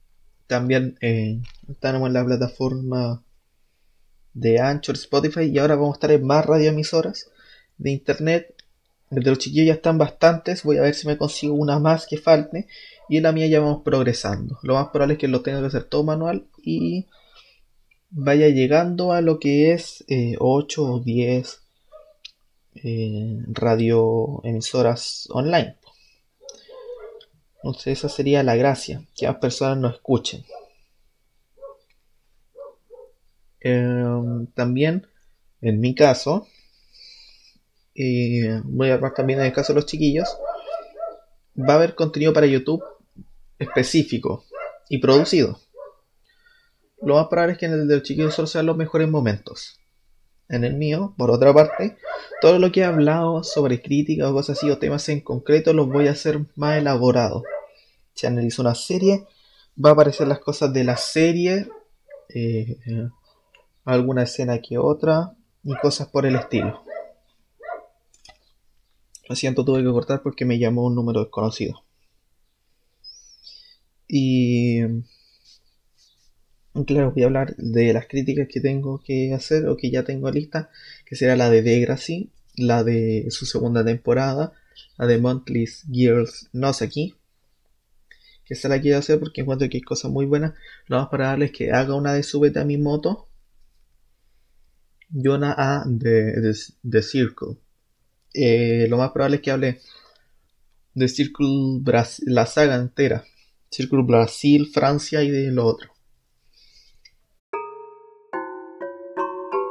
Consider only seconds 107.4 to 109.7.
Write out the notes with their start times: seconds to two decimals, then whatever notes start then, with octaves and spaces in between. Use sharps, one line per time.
107.53 G#4 A4 A#5
108.33 D#4 E4 F#4 C5 G5
108.81 F4 C#5
109.17 E4 F#4 C#5 A#5 C6 C#6
109.51 G4 B4 A5 B5 C6